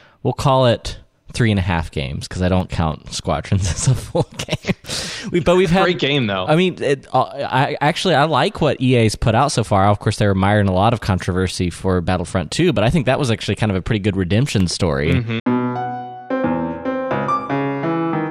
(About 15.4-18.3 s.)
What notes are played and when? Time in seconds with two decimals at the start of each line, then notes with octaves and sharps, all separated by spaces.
15.46 B2
15.76 F#5
16.30 C4
16.44 E2
16.85 C4
17.11 C#2
17.28 D6
17.50 C#3
17.83 E3
18.13 D#3